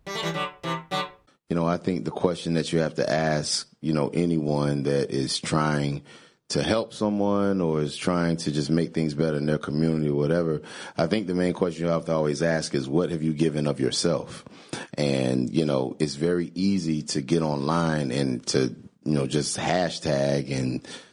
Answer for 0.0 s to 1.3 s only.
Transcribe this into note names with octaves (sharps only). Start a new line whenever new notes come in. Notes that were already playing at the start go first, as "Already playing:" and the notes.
G3
A3
E3 G3
D3 F#3
C3 E3
D3 F#3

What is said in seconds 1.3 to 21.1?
you know, I think the question that you have to ask, you know, anyone that is trying to help someone or is trying to just make things better in their community or whatever, I think the main question you have to always ask is what have you given of yourself? And, you know, it's very easy to get online and to, you know, just hashtag and,